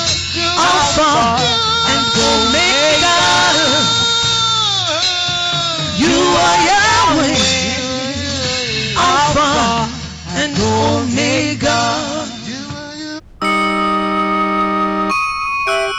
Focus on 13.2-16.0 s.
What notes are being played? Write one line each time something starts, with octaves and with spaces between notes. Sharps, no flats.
G3 D#4 D#6 E6 C#7
C#6 D#7
G4 E5 E6 F#6 D7